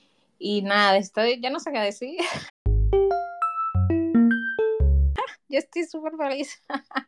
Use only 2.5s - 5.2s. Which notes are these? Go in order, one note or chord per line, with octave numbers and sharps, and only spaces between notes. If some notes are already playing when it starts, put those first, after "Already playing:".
G#1
G4
F5
E6
F#2
E4
A#3
G6
A4
C#2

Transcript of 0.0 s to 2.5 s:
Y nada, estoy, ya no sé qué decir,